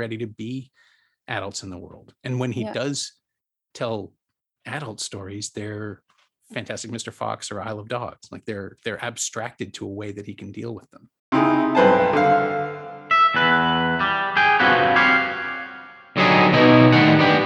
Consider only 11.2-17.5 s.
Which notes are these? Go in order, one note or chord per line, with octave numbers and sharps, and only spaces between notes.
C3 D#4 E4 G#4
B1 G2 B4 C5 G#5 A5
D3 F5
E5
E2 B4
G3
G#4 G5
G2 C4 F4 F#4 B4 C#5
G4 C#5 F5
D3 F#3 G3 D4 D#4 G#4
B2 B3 D#4 E4
A2 D#3 G3 F#5
B3 D4 G4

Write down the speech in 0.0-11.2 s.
ready to be adults in the world. And when he yeah. does tell adult stories, they're Fantastic Mr. Fox or Isle of Dogs. Like they're they're abstracted to a way that he can deal with them.